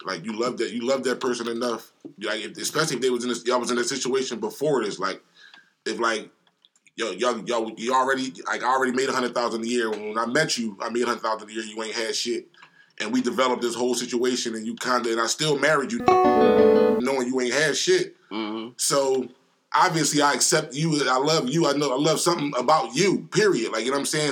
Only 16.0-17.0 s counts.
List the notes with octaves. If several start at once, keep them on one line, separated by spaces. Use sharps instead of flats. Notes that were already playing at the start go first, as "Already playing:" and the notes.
Already playing: B3
F#4
B3 D4
A3
G#3 B3
A3 D4
B3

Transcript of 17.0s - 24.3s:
knowing you ain't had shit. Mhm. So obviously I accept you. I love you. I know I love something about you. Period. Like you know what I'm saying.